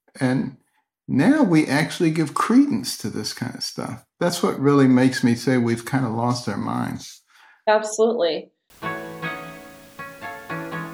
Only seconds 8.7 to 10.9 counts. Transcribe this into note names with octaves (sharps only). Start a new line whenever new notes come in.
E3 A3 F#4 B4 C#5
C#4 D#4 C#5 D#5 E5 F#5
C#4
A4 C#5 F5 A5
E3 C#4 D4
E3 G#3 C#4 A4 C#5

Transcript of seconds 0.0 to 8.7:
And now we actually give credence to this kind of stuff. That's what really makes me say we've kind of lost our minds. Absolutely.